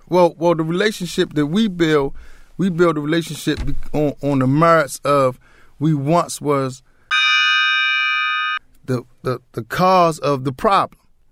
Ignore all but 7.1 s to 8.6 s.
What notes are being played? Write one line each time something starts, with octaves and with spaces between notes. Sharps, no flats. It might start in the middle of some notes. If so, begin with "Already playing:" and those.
D#6 F#6 G6 A6 D7 D#7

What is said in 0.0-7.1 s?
Well, well, the relationship that we build, we build a relationship on, on the merits of we once was